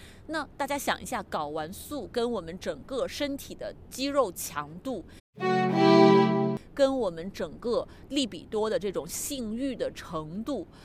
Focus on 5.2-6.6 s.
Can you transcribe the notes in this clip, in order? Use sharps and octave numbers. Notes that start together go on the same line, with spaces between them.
C#3 F#3 A3 F#4
E4 G4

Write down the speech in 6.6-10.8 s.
跟我们整个利比多的这种性欲的程度，